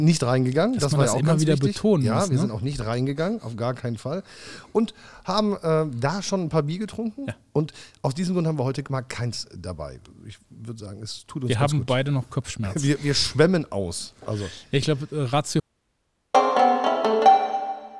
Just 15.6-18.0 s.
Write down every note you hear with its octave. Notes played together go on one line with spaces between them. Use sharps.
C#3 C4 D4
B3 C4
C#4 E4
A3
D4 G5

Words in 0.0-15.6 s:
nicht reingegangen. Dass das man war das ja auch immer ganz wieder wichtig. betonen Ja, muss, wir ne? sind auch nicht reingegangen, auf gar keinen Fall. Und haben äh, da schon ein paar Bier getrunken. Ja. Und aus diesem Grund haben wir heute mal keins dabei. Ich würde sagen, es tut uns Wir haben gut. beide noch Kopfschmerzen. Wir, wir schwemmen aus. Also, Ich glaube, äh, Ratio